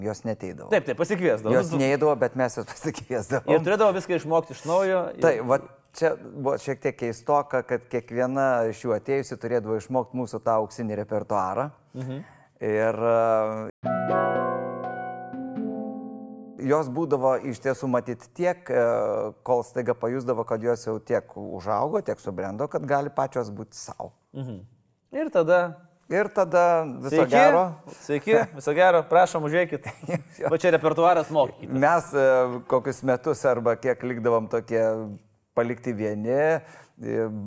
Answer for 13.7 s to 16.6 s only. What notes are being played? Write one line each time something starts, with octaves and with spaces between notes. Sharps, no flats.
B2 F#3 B3 E5 F#5
F4 G4 B4 C#5 E5 F#5
B3 C5
F#5
C4
G#3 A3 C4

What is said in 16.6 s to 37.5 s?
jos būdavo iš tiesų matyti tiek, uh, kol staiga pajusdavo, kad jos jau tiek užaugo, tiek subrendo, kad gali pačios būti savo. Ir tada. Ir tada viso Sveiki, gero. Sveiki, viso gero, prašom, užėkit. Va čia repertuaras mokykit. Mes uh, kokius metus arba kiek likdavom tokie palikti vieni, e,